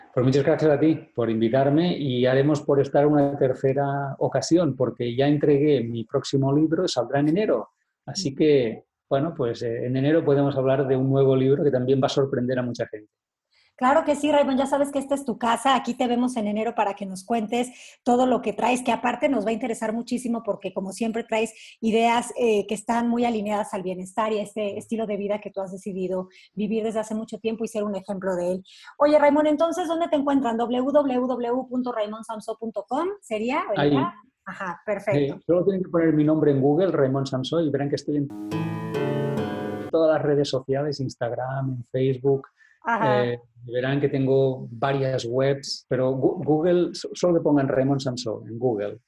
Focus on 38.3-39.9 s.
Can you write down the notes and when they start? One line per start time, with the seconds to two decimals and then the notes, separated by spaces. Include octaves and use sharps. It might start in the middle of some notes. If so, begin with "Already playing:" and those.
Already playing: G#2
38.51 A2 E3
38.94 C#3 A3 D4 F#4 A4
39.37 G#2 B2 D3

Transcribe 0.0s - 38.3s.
Pues muchas gracias a ti por invitarme y haremos por estar una tercera ocasión, porque ya entregué mi próximo libro, saldrá en enero. Así que, bueno, pues eh, en enero podemos hablar de un nuevo libro que también va a sorprender a mucha gente. Claro que sí, Raymond, ya sabes que esta es tu casa, aquí te vemos en enero para que nos cuentes todo lo que traes, que aparte nos va a interesar muchísimo porque como siempre traes ideas eh, que están muy alineadas al bienestar y a este estilo de vida que tú has decidido vivir desde hace mucho tiempo y ser un ejemplo de él. Oye, Raymond, entonces, ¿dónde te encuentran? www.raymonsamso.com sería, ¿verdad? Ajá, perfecto. solo tienen que poner mi nombre en Google, Raymond Samso, y verán que estoy en